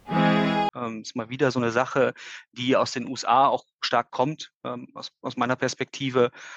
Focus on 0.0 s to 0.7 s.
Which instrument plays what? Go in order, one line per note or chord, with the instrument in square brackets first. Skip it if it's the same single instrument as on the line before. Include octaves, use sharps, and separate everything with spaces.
[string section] E3 G#3 C4 G#4